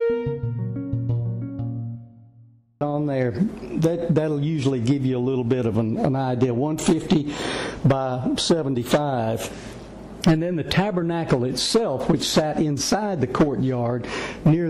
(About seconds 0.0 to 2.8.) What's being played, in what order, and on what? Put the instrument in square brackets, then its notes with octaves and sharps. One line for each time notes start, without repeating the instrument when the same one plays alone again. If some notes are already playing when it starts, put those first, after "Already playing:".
Already playing: [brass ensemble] A#4
[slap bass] B3
C#3
A#2
F#3
C#4
A#2
A#2
F#3
C#4
A#2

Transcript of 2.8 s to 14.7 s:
on there, that that'll usually give you a little bit of an, an idea. 150 by 75. And then the tabernacle itself, which sat inside the courtyard, near